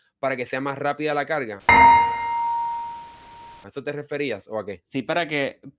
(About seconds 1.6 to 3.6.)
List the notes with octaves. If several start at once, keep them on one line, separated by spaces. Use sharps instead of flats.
A#5 C7